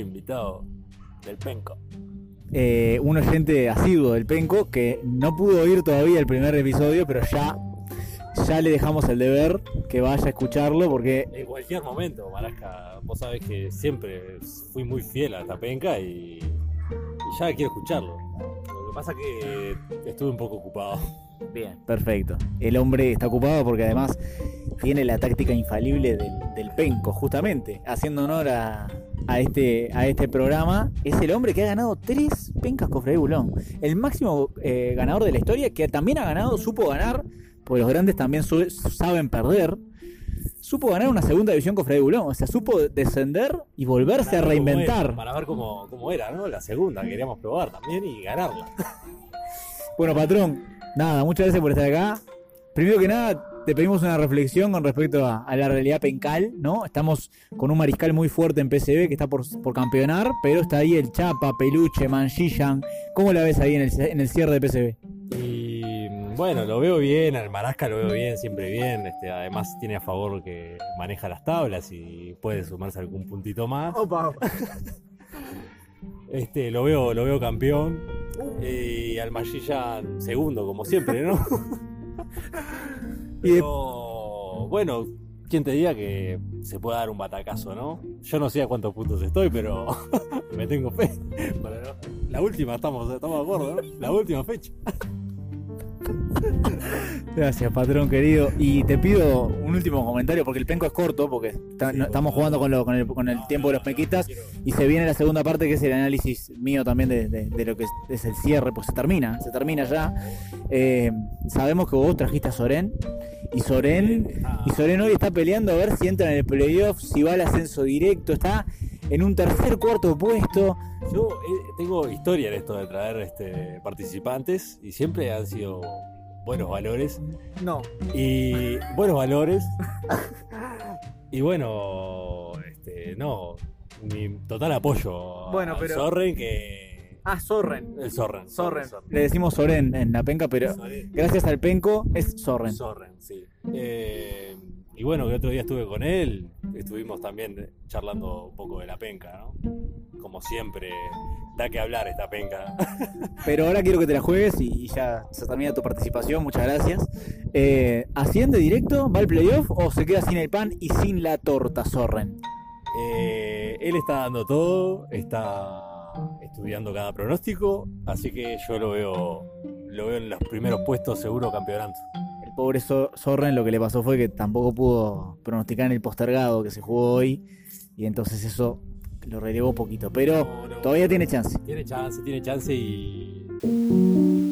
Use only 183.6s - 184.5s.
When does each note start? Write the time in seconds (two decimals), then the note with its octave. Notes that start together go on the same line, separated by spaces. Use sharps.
183.63 A#3
183.90 F#3
184.15 D4